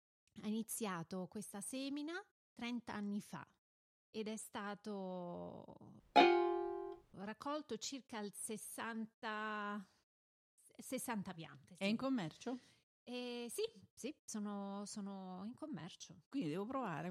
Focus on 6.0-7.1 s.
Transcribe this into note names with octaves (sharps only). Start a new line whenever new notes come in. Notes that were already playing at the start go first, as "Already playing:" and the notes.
F4 G4 F#5 G#5